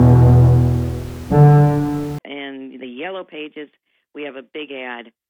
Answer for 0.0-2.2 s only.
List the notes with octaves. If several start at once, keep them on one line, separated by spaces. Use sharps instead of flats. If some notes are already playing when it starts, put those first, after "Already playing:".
Already playing: E2 B2
D3